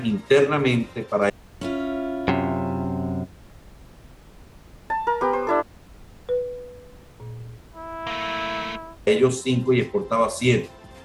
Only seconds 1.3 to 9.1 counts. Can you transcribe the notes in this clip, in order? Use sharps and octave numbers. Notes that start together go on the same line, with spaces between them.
C#4 E4 F4
F#2 C3
A5
A#4
B3 G4
C5
D4 E4 A4
B4
A#2
E4
A3 A#3